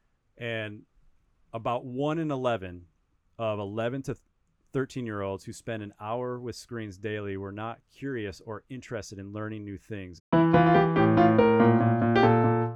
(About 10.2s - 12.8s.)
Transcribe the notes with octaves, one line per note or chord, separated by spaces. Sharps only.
E3 E4
E3 F4
F4
E3 G4
A2 G4
A2 F4
A2 A#4
A#2
A#2
A#2
G4
A#2 A4
A#2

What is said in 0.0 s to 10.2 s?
And about one in 11 of 11 to 13 year olds who spend an hour with screens daily were not curious or interested in learning new things.